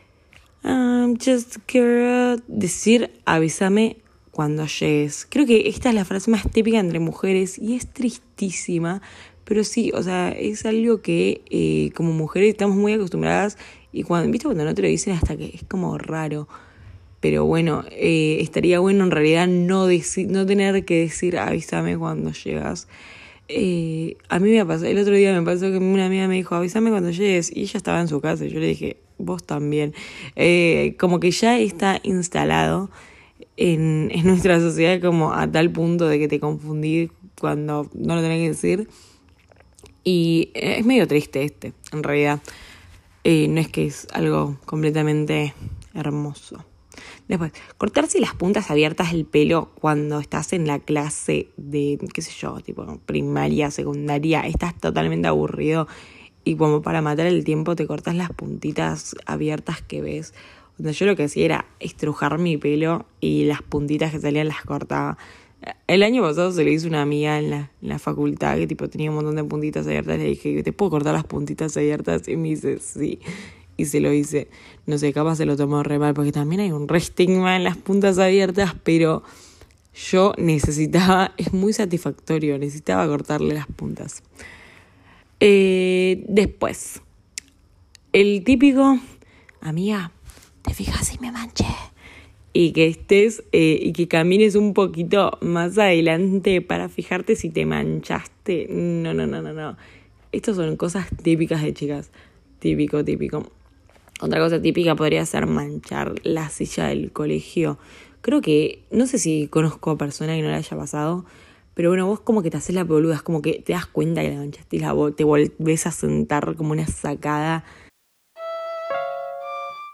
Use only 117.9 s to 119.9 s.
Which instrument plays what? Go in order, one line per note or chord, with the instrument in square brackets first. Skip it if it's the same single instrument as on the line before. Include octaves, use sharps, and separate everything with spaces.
[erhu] E5
[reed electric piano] C#5 F5
[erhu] D6